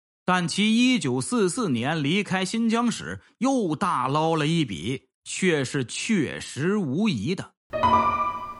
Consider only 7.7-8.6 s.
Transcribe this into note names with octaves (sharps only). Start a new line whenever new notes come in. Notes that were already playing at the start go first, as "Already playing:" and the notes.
D#5
B5
D6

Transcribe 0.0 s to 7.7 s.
但其一九四四年离开新疆时，又大捞了一笔，却是确实无疑的。